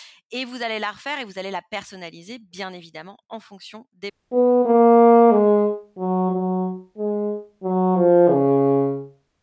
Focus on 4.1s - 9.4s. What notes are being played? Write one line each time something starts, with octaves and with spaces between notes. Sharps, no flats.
B3
A#3
G#3
F#3
F#3
G#3
F#3
F3
C#3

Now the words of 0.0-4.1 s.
et vous allez la refaire et vous allez la personnaliser bien évidemment en fonction des